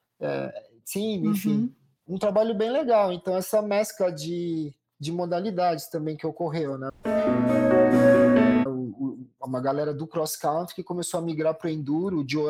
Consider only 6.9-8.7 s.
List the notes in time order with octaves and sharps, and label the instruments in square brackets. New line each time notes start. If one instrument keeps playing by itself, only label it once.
[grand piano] A3 [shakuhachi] D#5
[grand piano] B2
[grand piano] D#4 [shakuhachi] C#5
[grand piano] F#4
[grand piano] B2 [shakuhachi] C#5
[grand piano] B2
A3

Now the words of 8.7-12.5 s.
O, o, uma galera do cross-country que começou a migrar para o enduro, o Joe